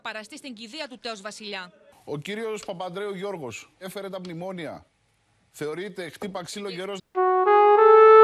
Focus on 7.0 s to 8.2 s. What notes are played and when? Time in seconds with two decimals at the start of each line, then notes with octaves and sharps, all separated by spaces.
7.16 F#4
7.46 G#4
7.78 A4